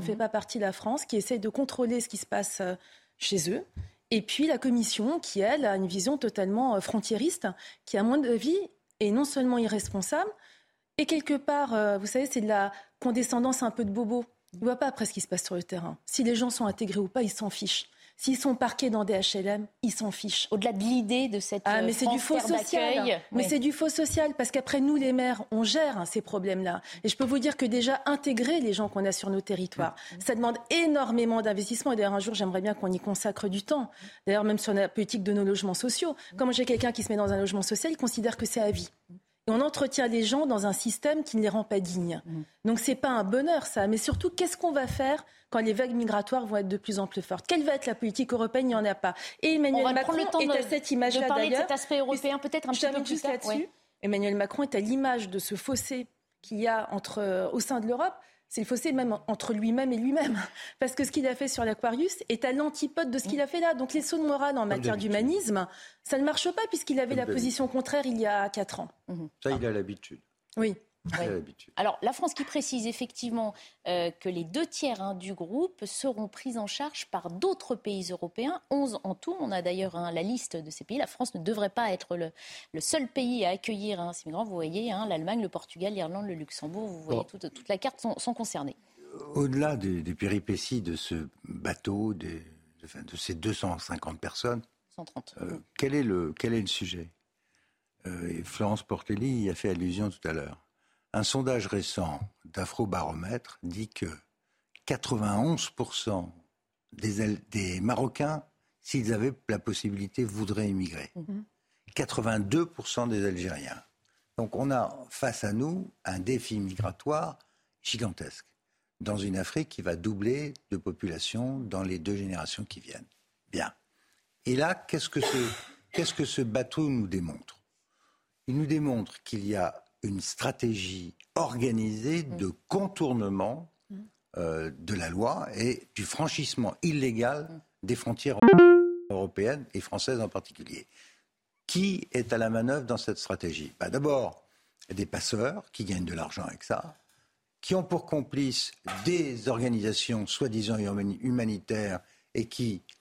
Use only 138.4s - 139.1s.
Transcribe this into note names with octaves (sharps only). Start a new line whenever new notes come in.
A#3
G4
F3
F4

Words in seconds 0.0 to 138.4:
fait mmh. pas partie la France, qui essaye de contrôler ce qui se passe euh, chez eux, et puis la Commission, qui, elle, a une vision totalement euh, frontiériste, qui, à mon avis, est non seulement irresponsable, et quelque part, euh, vous savez, c'est de la condescendance un peu de bobo. Il ne voit pas après ce qui se passe sur le terrain. Si les gens sont intégrés ou pas, ils s'en fichent. S'ils sont parqués dans des HLM, ils s'en fichent. Au-delà de l'idée de cette ah, mais c'est du faux social. Mais c'est du faux social parce qu'après nous les maires, on gère hein, ces problèmes-là. Et je peux vous dire que déjà intégrer les gens qu'on a sur nos territoires, mm. ça demande énormément d'investissement. Et d'ailleurs un jour, j'aimerais bien qu'on y consacre du temps. D'ailleurs même sur la politique de nos logements sociaux. Quand j'ai quelqu'un qui se met dans un logement social, il considère que c'est à vie. Et on entretient les gens dans un système qui ne les rend pas dignes. Mm. Donc c'est pas un bonheur ça, mais surtout qu'est-ce qu'on va faire quand les vagues migratoires vont être de plus en plus fortes? Quelle va être la politique européenne? Il n'y en a pas. Et Emmanuel Macron est à cette image-là d'ailleurs. De cet aspect européen peut-être un petit peu plus là-dessus. Emmanuel Macron est à l'image de ce fossé qu'il y a entre, euh, au sein de l'Europe c'est le fossé même entre lui-même et lui-même. Parce que ce qu'il a fait sur l'Aquarius est à l'antipode de ce qu'il a fait là. Donc les sauts de morale en matière d'humanisme, ça ne marche pas puisqu'il avait la position contraire il y a quatre ans. Ça, il a l'habitude. Oui. Alors, la France qui précise effectivement euh, que les deux tiers hein, du groupe seront pris en charge par d'autres pays européens, 11 en tout. On a d'ailleurs hein, la liste de ces pays. La France ne devrait pas être le, seul pays à accueillir hein, ces migrants. Vous voyez, l'Allemagne, le Portugal, l'Irlande, le Luxembourg, vous voyez, toute, la carte sont, concernés. Au-delà des, péripéties de ce bateau, de, ces 250 personnes, 130. Euh, quel, est le, quel est le sujet? Euh, Florence Portelli y a fait allusion tout à l'heure un sondage récent d'Afrobaromètre dit que 91% des, Marocains, s'ils avaient la possibilité, voudraient immigrer. 82% mhm. des Algériens. Donc on a face à nous un défi migratoire gigantesque dans une Afrique qui va doubler de population dans les deux générations qui viennent. Bien. Et là, qu'est-ce que qu'est-ce que ce bateau nous démontre? Il nous démontre qu'il y a une stratégie organisée de contournement mm. euh, de la loi et du franchissement illégal mm. des frontières